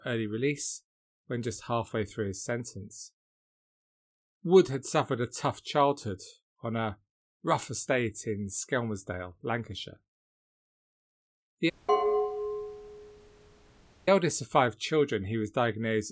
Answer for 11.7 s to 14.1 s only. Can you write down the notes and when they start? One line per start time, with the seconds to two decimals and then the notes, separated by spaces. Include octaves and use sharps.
11.89 G#4 F#5 C6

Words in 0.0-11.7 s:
early release when just halfway through his sentence. Wood had suffered a tough childhood on a rough estate in Skelmersdale, Lancashire. The